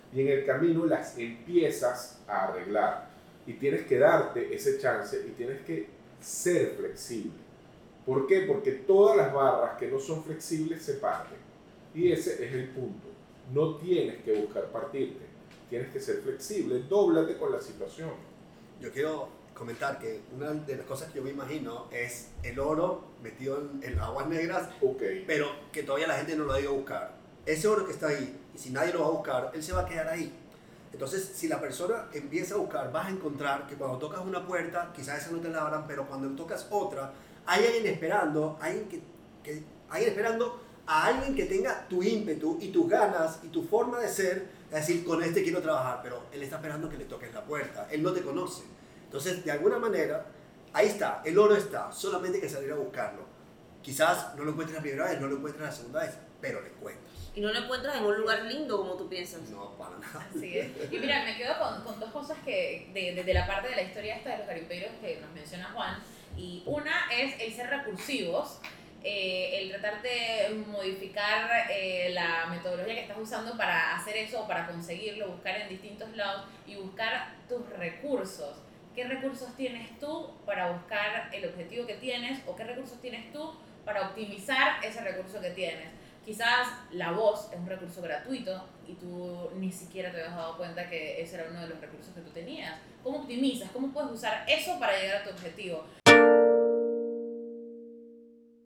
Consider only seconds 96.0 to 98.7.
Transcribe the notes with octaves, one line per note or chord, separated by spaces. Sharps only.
A#3 D4 A4 A#4